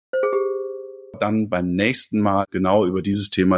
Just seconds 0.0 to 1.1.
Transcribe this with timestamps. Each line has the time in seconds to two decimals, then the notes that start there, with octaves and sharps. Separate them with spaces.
0.13 C5
0.23 G#4
0.33 G4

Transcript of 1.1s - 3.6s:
dann beim nächsten Mal genau über dieses Thema,